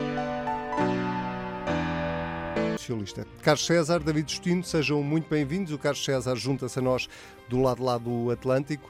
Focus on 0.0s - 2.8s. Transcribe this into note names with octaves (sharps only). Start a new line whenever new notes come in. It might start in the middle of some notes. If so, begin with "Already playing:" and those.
Already playing: D3 B3 D4 D5
F#5
A5
B5
B2 F#3 D4 A5
E2 E3 D4 D5
E3 A3 D5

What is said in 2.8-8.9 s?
Socialista. Carlos César, David Justino, sejam muito bem-vindos O Carlos César junta-se a nós do lado lá do Atlântico.